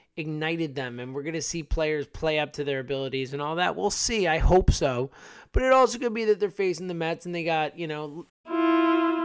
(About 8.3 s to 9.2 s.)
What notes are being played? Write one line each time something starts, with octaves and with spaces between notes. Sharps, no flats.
E4 F4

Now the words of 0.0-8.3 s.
ignited them and we're going to see players play up to their abilities and all that. We'll see. I hope so. But it also could be that they're facing the Mets and they got, you know,